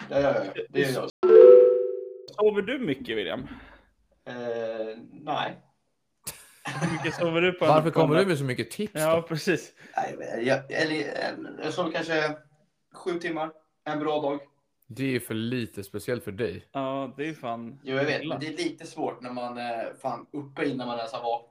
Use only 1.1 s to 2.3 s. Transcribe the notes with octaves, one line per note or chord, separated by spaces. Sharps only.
F#4
A4
B4
G4